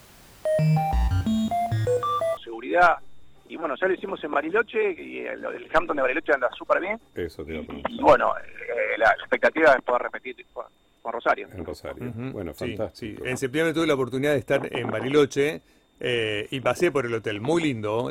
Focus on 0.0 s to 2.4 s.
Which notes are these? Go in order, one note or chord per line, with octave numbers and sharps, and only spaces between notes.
D#5
D#3
G5
A#1
F#2
A3
F5
A2
B4
D6
E5